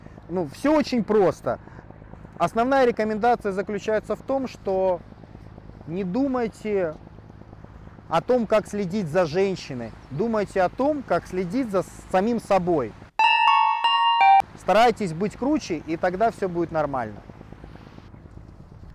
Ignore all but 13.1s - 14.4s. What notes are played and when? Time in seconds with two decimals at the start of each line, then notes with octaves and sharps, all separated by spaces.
13.19 A5
13.24 A#5
13.48 C#6
13.84 A#5
14.21 G5